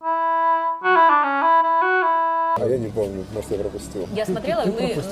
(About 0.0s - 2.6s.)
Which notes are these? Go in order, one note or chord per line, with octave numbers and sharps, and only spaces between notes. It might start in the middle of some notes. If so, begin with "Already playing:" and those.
E4
F#4
E4
D4
C#4
E4
E4
F#4
E4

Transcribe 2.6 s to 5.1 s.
да, а я не помню, может, я пропустил. Я Ты- смотрела, ты мы пропустила.